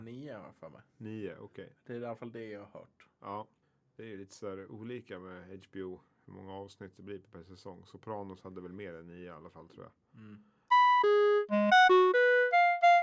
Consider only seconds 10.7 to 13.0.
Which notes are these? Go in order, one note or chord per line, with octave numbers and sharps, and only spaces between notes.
B5
G#4
G#3
F#5
F#4
B4
F5
F5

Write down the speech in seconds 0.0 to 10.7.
Nio har jag för mig. Nio, okej. Det är i alla fall det jag har hört. Ja, det är ju lite så här olika med HBO. Hur många avsnitt det blir per säsong. Sopranos hade väl mer än nio i alla fall tror jag. Mm.